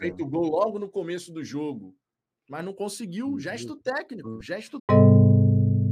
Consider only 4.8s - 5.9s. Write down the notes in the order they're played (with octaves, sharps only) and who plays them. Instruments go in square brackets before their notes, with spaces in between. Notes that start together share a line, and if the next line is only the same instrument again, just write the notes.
[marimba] G#2 C3 G3 B3 A4 D#5